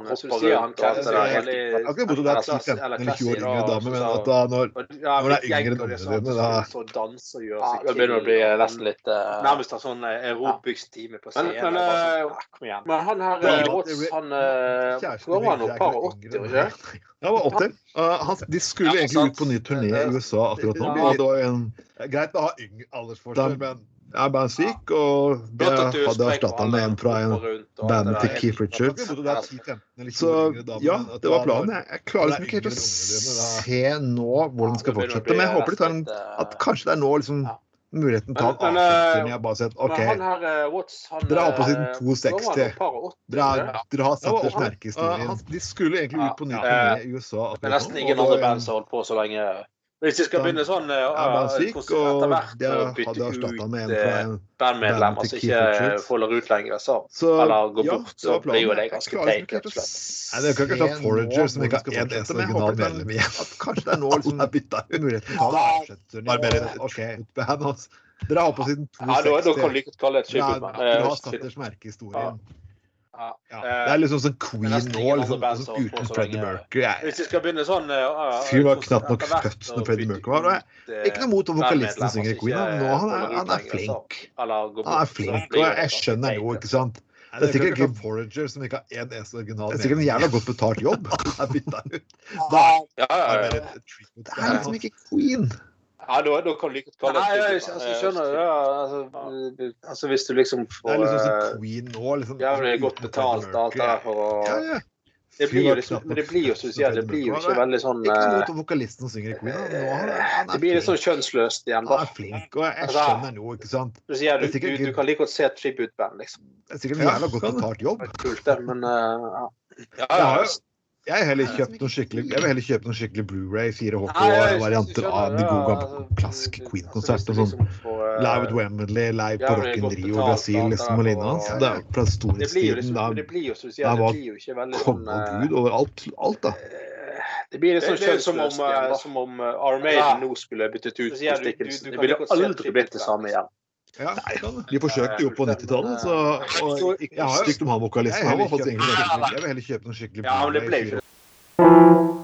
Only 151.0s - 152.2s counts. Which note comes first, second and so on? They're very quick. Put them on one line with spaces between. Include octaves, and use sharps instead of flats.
F3 E4 E3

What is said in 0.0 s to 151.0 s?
Han kledde deg helt Akkurat bortsett fra 10-15 eller 20 år yngre dame, men at da, når, når det er yngre enn ungene dine, da Det begynner å bli nesten litt Nærmest en sånn aerobics-time på scenen. Men, han her Watts, han Går han opp par og 80, ikke Han var 80. Uh, de skulle egentlig ut på ny turné i USA akkurat nå. Var greit å ha yngre aldersforskjell, men er bare syk, og det hadde erstatta med en fra en band til Keith Richards. Så ja, det var planen. Jeg klarer liksom ikke helt å se nå hvordan det skal fortsette, men jeg håper de tar en, at kanskje det er nå liksom muligheten til å ta avslutning. Jeg bare sier OK, dere har på siden 260. Dere, dere har satt deres merke i historien. De skulle egentlig ut på ny turné i USA. Det er nesten ingen andre band som har holdt på så lenge. Hvis de skal begynne sånn ja, uh, syk, og de hadde erstatta med en fra bandmedlemmer som ikke folder ut lenger, så, så eller går bort, så blir jo det ganske teit. Nei, det kan ikke ta Forager som ikke har én eneste original medlem igjen. Kanskje det er nå liksom er bytta ut. Dere har på siden 260. Ja, da kan du like godt kalle det et skiputmann. Du har satt deres merke i historien. Ja. Ja. Det er liksom sånn Queen nå, liksom, liksom, uten Freddie Mercury. Hvis vi skal begynne sånn uh, Fyren var knapt nok født når Freddie Mercury var Ikke noe mot om vokalisten synger Queen, men nå han er, han er flink. Han er flink, og jeg skjønner jo, ikke sant. Det er sikkert ikke Forager som ikke har én eneste original. Det er sikkert en jævla godt betalt jobb. det er. Da er det liksom ikke Queen. Ja, da, da kan du like kalle det Nei, jeg, altså, jeg skjønner det. Altså, altså, hvis du liksom får Det er liksom sånn Queen nå, liksom. Jævlig godt betalt alt det der for å ja, ja. Det blir, liksom, men det blir jo som du sier, det blir jo ikke veldig sånn Ikke noe av vokalisten som synger i Queen. Nå, han, han det blir litt sånn kjønnsløst igjen, da. Han er flink, og jeg altså, skjønner noe, ikke sant. Du sier du, du, du kan like godt se et tribute-band, liksom. Det er sikkert en jævla godt betalt jobb. Kult, det, men uh, ja. ja, ja. Jeg vil heller kjøpe noen skikkelig, kjøpe noen skikkelig Blu-ray 4HK-varianter av de gode gamle klassiske Queen-konserter. Sånn Live at Wembley, live på Rock in Rio, Brasil liksom, og lignende. Det er fra storhetstiden. Da, da var konge og gud over alt, alt da. Det blir litt sånn kjønnsløst igjen. Som om Armaden nå skulle byttet ut på stikkelsen. Det ville aldri blitt det samme igjen. Ja, de forsøkte jo på 90-tallet, så og, har stygt om han vokalisten. Han var faktisk egentlig Jeg vil heller kjøpe noen skikkelig Ja, men det ble ikke